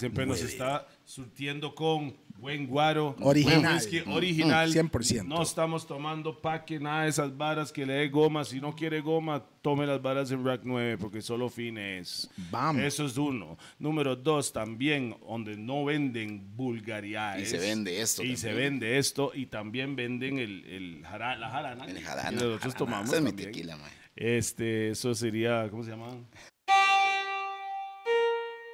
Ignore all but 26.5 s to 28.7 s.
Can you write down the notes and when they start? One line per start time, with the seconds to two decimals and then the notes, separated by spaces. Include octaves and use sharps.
26.69 G4
28.06 A#4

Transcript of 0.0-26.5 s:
siempre nos 9. está surtiendo con buen guaro. Original. buen whisky original. Mm, 100%. No estamos tomando paque, nada de esas varas que le dé goma. Si no quiere goma, tome las varas en Rack 9, porque solo fines. Vamos. Eso es uno. Número dos, también, donde no venden vulgaridades. Y se vende esto Y se vende esto. Y también venden el, el jara- la jarana. El jarana. Que nosotros tomamos Ese es mi tequila, mae. Este, eso sería, ¿cómo se llama?